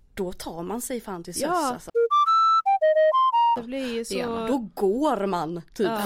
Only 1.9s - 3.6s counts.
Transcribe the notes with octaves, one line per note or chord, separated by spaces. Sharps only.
A#4
D6
E6
G5
D#5
D#5
C6
A#5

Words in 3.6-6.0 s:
det blir ju så. man. Då går man typ Ja.